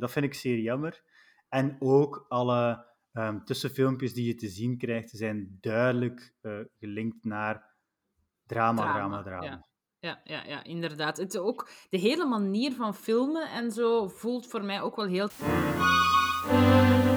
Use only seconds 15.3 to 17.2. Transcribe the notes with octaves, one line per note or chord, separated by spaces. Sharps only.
F2 A#2 D3 D#3
C#6 D#6 F#6
G2 B3 C4 D4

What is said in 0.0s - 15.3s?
Dat vind ik zeer jammer. En ook alle ehm, tussenfilmpjes die je te zien krijgt, zijn duidelijk eh, gelinkt naar drama, drama, drama. Ja. Ja, ja, ja, inderdaad. Het ook, de hele manier van filmen en zo voelt voor mij ook wel heel